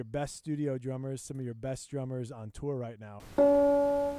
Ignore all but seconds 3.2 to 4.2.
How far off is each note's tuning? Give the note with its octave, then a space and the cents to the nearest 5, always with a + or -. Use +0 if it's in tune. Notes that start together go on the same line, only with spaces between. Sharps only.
C#4 +45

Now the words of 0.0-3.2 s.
best studio drummers, some of your best drummers on tour right now